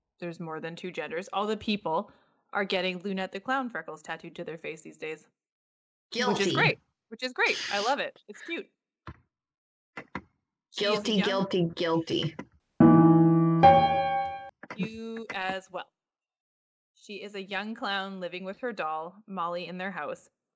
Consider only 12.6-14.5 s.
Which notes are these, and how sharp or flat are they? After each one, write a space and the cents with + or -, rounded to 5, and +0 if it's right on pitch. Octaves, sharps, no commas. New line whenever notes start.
E3 +0 D#4 +0
C#5 +0 G5 +15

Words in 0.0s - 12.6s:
there's more than two genders, all the people are getting Loonette the Clown freckles tattooed to their face these days. Guilty. Which is great. Which is great. I love it. It's cute. Guilty, guilty, guilty.